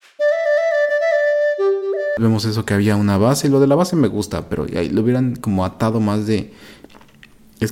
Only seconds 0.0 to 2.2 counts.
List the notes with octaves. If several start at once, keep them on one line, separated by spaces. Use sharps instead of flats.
D5
E5
D5
E5
D5
D5
E5
D5
G4
G4
E5
D5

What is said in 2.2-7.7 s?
vemos eso que había una base. Lo de la base me gusta, pero ahí lo hubieran como atado más de es